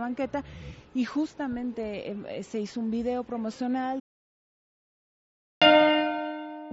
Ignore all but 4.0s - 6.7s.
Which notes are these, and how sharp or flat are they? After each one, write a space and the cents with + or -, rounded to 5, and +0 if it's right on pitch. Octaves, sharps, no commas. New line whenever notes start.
D#4 -35 F5 +5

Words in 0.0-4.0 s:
banqueta y justamente em, eh, se hizo un video promocional